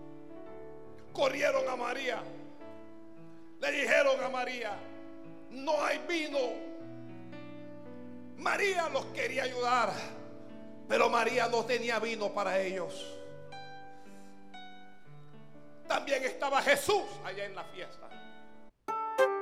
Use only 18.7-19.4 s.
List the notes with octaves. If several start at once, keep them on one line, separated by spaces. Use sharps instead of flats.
A4
G4 C5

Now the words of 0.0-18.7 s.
Corrieron a María. Le dijeron a María, no hay vino. María los quería ayudar, pero María no tenía vino para ellos. También estaba Jesús allá en la fiesta.